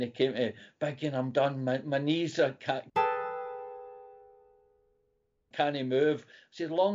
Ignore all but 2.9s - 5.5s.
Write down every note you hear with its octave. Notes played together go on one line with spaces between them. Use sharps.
G#4 A4 B4 G5 A5